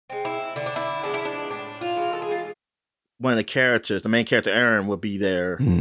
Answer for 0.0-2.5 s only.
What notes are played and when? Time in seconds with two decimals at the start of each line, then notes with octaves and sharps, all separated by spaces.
0.10 G#3 C4
0.25 E4
0.56 D3 E4
0.66 D4
0.76 E4
1.03 F3 G#3 B3 D4
1.14 E4
1.25 D4
1.50 A2 D4
1.81 F4
1.97 E3 G#3
2.13 A4
2.22 G#4
2.31 F4